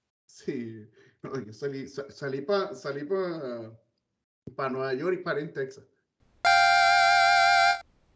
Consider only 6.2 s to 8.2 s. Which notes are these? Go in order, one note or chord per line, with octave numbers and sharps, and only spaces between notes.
F5 G5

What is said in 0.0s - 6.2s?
Sí, no, yo salí, sa- salí para salí pa, pa Nueva York y paré en Texas.